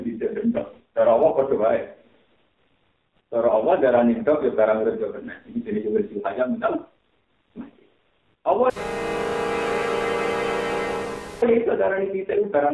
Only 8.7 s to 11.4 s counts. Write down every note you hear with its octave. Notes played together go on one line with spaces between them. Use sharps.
A2 C#3 E3 G3 G#3 A#3